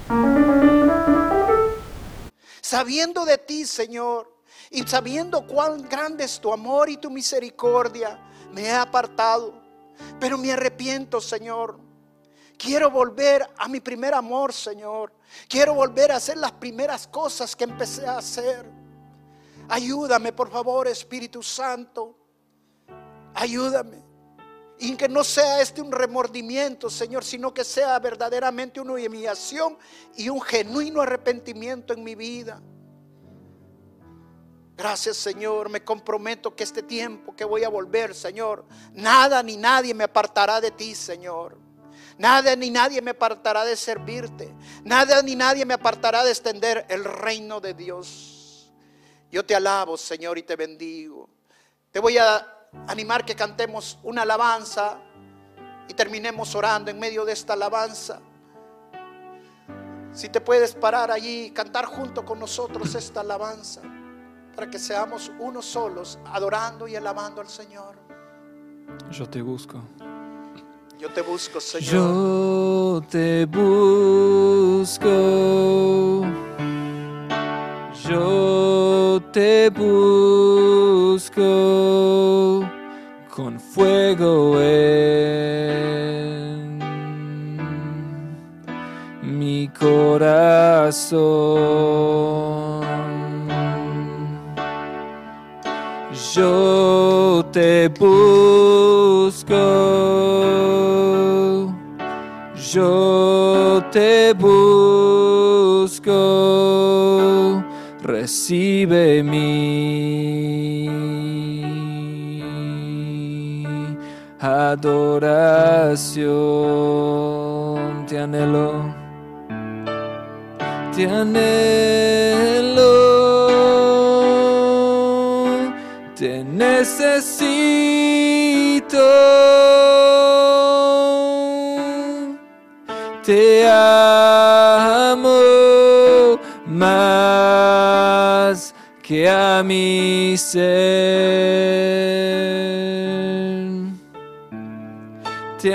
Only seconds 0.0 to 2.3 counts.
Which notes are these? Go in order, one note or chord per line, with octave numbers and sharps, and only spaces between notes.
A#3
C#4
D4
C#4
D4
D4
E4
D4
E4
G4
G4
A4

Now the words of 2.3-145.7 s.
Sabiendo de ti, Señor, y sabiendo cuán grande es tu amor y tu misericordia, me he apartado, pero me arrepiento, Señor. Quiero volver a mi primer amor, Señor. Quiero volver a hacer las primeras cosas que empecé a hacer. Ayúdame, por favor, Espíritu Santo. Ayúdame. Y que no sea este un remordimiento, Señor, sino que sea verdaderamente una humillación y un genuino arrepentimiento en mi vida. Gracias Señor, me comprometo que este tiempo que voy a volver, Señor, nada ni nadie me apartará de ti, Señor. Nada ni nadie me apartará de servirte. Nada ni nadie me apartará de extender el reino de Dios. Yo te alabo, Señor, y te bendigo. Te voy a animar que cantemos una alabanza y terminemos orando en medio de esta alabanza. Si te puedes parar allí y cantar junto con nosotros esta alabanza para que seamos unos solos, adorando y alabando al Señor. Yo te busco. Yo te busco, Señor. Yo te busco. Yo te busco con fuego en mi corazón. Yo te busco, yo te busco, recibe mi adoración, te anhelo, te anhelo. Te necesito, te amo más que a mi ser. Te